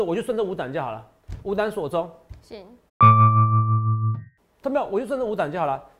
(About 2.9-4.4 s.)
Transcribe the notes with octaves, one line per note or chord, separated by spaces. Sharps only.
A2 D6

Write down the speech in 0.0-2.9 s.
我就算这五档就好了，五档锁中，行，